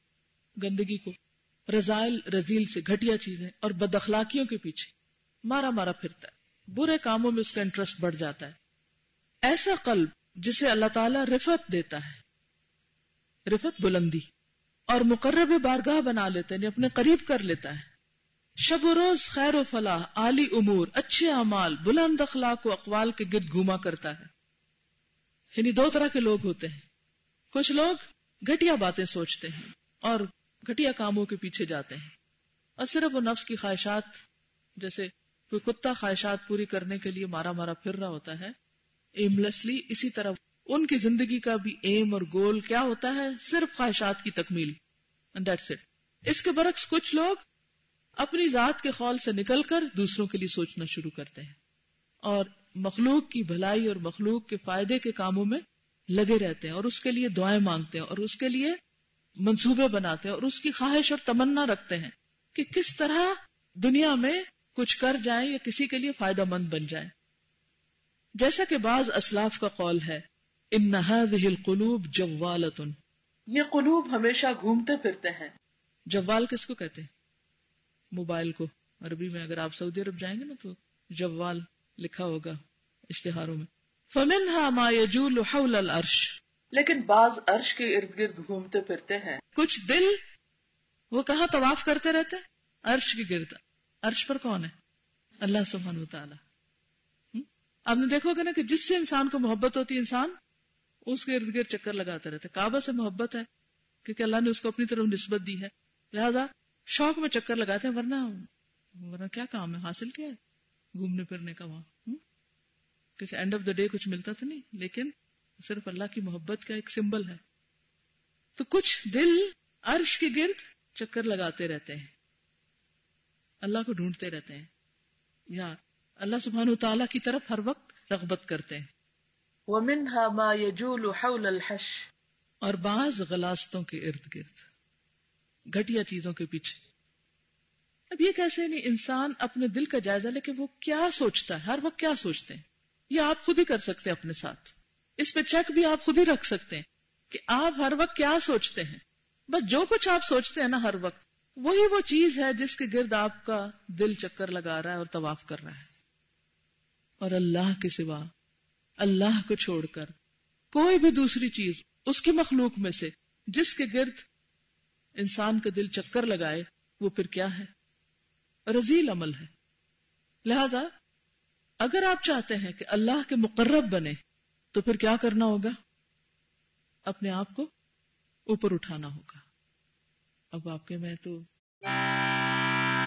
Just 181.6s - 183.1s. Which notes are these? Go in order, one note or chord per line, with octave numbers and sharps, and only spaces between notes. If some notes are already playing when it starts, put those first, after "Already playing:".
C3 G3 C4 E4 G5
G5